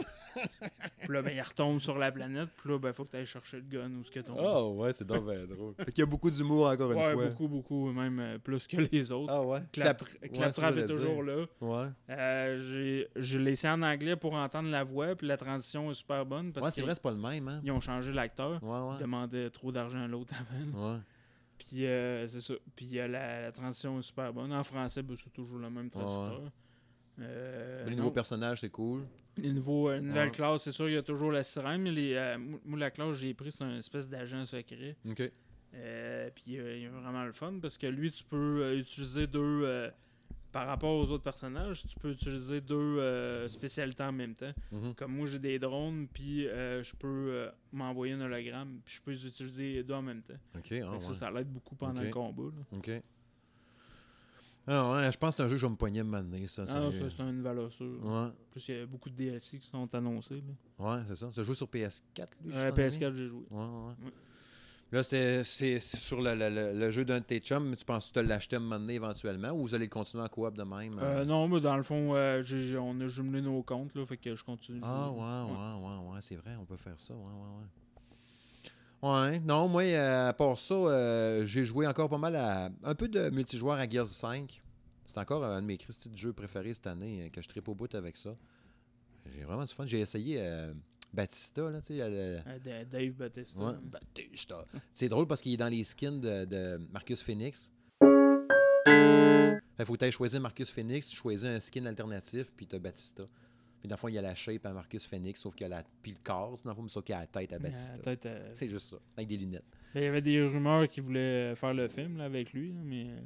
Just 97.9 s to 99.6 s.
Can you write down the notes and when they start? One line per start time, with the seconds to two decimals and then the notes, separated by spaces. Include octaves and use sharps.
98.01 C#4 G#4 C#5
98.50 C#5 G6
98.86 D3 G#3 G#6 B6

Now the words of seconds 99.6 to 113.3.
Il faut que tu choisir Marcus Phoenix, tu choisis un skin alternatif, puis tu as Batista. Puis dans le fond, il y a la shape à Marcus Phoenix, sauf qu'il y a la. Puis le corps, dans le fond, mais sauf qu'il y a la tête à Batista. C'est juste ça, avec des lunettes. ben, il y avait des rumeurs qui voulaient faire le film là, avec lui, mais